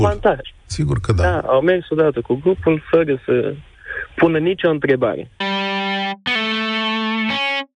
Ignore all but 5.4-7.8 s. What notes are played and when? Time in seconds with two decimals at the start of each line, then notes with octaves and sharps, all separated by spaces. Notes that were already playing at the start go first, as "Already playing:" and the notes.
Already playing: G3
6.27 B3
6.35 A3
7.30 C#4